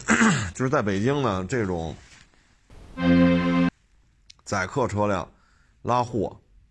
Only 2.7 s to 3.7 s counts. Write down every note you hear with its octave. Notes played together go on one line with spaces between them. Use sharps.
F2 F3 C4 C5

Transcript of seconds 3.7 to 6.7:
载客车辆拉货